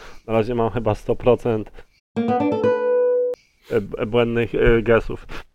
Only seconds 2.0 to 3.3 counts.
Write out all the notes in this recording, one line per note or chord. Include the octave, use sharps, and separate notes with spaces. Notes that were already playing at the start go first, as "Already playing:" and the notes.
A#3
B3
D4
A4
B4